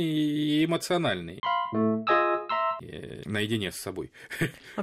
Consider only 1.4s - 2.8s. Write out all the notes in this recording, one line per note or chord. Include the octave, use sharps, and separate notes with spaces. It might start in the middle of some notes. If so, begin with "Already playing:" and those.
F5 B5 C6
A2 A3
F4 G#4 D#5 G#5 D#6 E6
E5 A#5 C6 E6